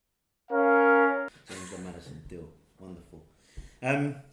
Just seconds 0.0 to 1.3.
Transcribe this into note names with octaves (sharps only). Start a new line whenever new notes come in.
C#4 A#4 F5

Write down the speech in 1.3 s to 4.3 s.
James and Maddison deal. Wonderful. Um,